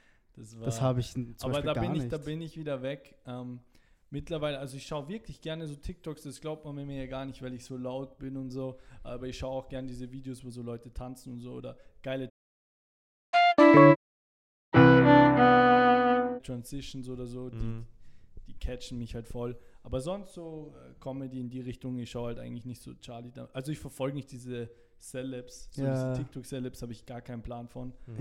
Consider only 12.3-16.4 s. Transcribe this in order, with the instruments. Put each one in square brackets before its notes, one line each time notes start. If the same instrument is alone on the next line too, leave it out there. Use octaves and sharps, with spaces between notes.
[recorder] F5
[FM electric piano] D4 D5 [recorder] E4
[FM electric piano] D3 C#5
[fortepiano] C2 E3 [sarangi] B4
[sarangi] D4
B3